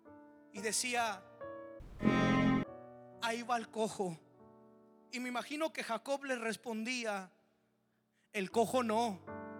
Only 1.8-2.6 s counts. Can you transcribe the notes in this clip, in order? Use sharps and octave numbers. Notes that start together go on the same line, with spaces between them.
F1 G#3 C4